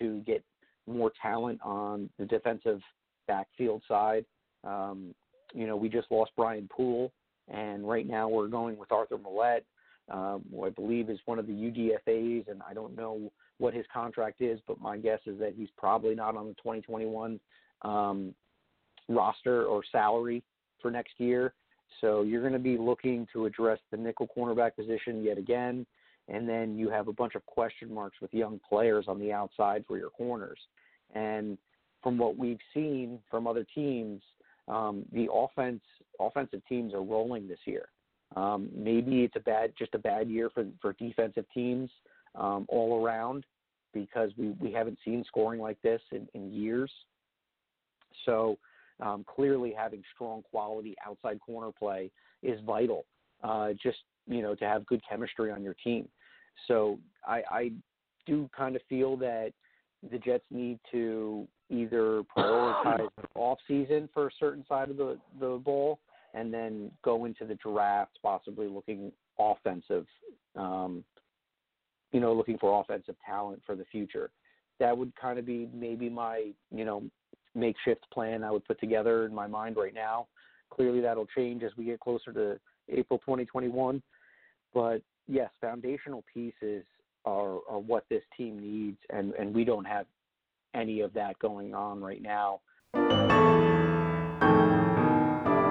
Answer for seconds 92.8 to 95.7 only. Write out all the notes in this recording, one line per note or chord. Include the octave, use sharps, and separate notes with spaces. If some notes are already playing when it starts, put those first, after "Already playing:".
B3 D4 F4 A#4
G#1 C4 F#7
B1 E2 A4 C#6 A6 E7
F2 A2 D#3 G#4 C#6 G6
B2 D#3
F1 D4 E4 D6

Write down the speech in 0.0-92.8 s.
to get more talent on the defensive backfield side. Um, you know, we just lost Brian Poole, and right now we're going with Arthur Maulet, um, who I believe is one of the UDFA's, and I don't know what his contract is, but my guess is that he's probably not on the 2021 um, roster or salary for next year. So you're going to be looking to address the nickel cornerback position yet again and then you have a bunch of question marks with young players on the outside for your corners. And from what we've seen from other teams, um, the offense offensive teams are rolling this year. Um, maybe it's a bad just a bad year for for defensive teams um, all around because we we haven't seen scoring like this in, in years. So um, clearly, having strong quality outside corner play is vital. Uh, just you know, to have good chemistry on your team. So I, I do kind of feel that the Jets need to either prioritize off season for a certain side of the, the ball and then go into the draft possibly looking offensive um, you know looking for offensive talent for the future. That would kind of be maybe my you know makeshift plan i would put together in my mind right now. Clearly that'll change as we get closer to april 2021 but yes, foundational pieces are, are what this team needs, and, and we don't have any of that going on right now.